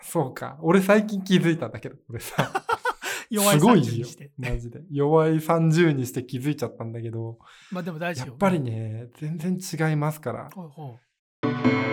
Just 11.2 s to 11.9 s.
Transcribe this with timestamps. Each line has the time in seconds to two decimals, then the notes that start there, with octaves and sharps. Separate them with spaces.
11.43 B2 D3
11.64 A2 C3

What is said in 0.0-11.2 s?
そうか。俺最近気づいたんだけど、俺さ。弱いすごい30によして。。マジで。弱い30にして気づいちゃったんだけど、まあでも大丈夫。やっぱり。ね、全然違いますから。ほうほ